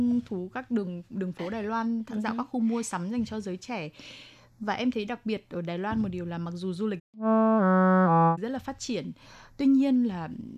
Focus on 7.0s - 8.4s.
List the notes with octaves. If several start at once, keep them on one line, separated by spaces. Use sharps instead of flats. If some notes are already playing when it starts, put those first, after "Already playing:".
A3
F#3
E3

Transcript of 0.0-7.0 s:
thú các đường đường phố Đài Loan tham dạo ừ. các khu mua sắm dành cho giới trẻ và em thấy đặc biệt ở Đài Loan một điều là mặc dù du lịch